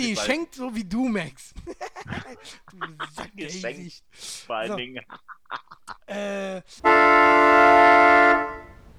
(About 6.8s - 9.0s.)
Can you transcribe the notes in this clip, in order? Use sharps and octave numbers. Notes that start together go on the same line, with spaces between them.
D4 F4 A4 E5 F5